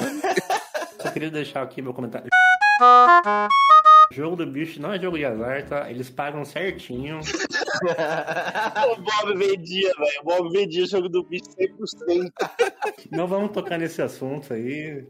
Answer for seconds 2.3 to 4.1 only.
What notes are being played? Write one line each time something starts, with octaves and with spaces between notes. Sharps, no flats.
F#5
G#5
B3
F4
G#3
C#6
D#5
D#5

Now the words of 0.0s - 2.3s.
da Nintendo. Só queria deixar aqui meu comentário.